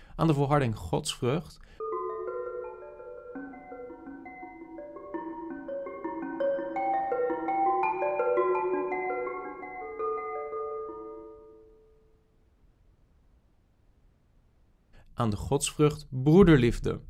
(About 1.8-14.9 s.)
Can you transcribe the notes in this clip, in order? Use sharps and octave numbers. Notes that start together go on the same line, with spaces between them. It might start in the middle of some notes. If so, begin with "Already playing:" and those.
Already playing: A4
F#4
E5
B4
B4
A5
D5
B4
B4
C#4
F#5
B4
E4
C#4
F#5
E4
E4
D5
G4
E4
E4
C#4
C#5
G4
E4
C#4
C#5
E4
G5
E5
B4
E4
G5
F#4
A5
D5
B4
F#4
A5
D4
F#5
B4
G4
D4
F#5
A4
A4
F#5
D5
A4
A4
E4